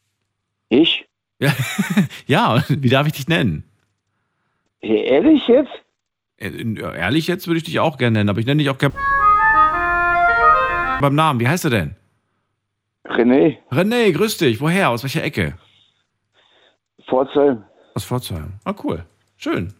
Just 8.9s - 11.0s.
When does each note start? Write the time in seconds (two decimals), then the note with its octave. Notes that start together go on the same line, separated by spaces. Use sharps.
8.97 C#5
9.20 G#4
9.39 A5
9.54 D#4
9.73 F4
10.13 F5
10.28 A#4
10.42 D#5
10.53 C5
10.68 F4
10.83 C4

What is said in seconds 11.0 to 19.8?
beim Namen. Wie heißt du denn? René? René, grüß dich. Woher? Aus welcher Ecke? Pforzheim? Aus Pforzheim. Ah, cool. Schön.